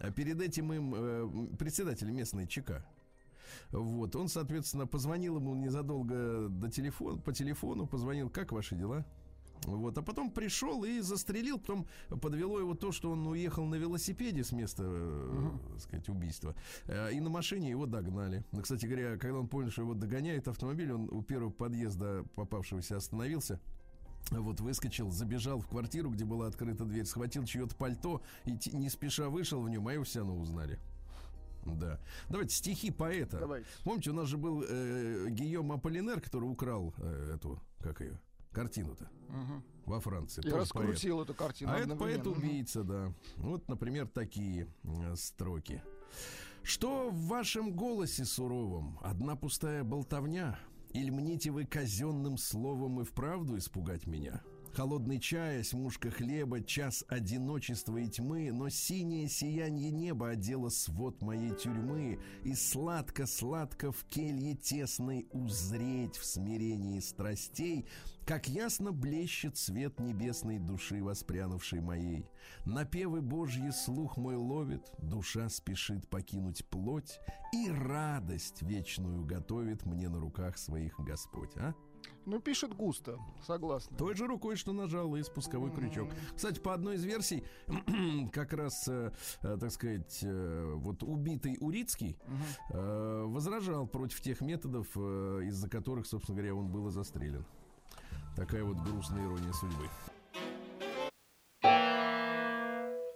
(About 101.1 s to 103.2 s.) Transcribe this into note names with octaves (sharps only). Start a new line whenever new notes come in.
A#3 B4 C#5 E5 G5